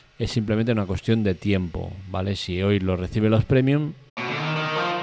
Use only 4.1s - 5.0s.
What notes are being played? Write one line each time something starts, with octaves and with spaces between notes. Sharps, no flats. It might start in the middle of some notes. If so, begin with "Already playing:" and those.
B2
D3
D#3
D#3
F3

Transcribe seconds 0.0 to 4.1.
Es simplemente una cuestión de tiempo, ¿vale? Si hoy lo recibe los premium,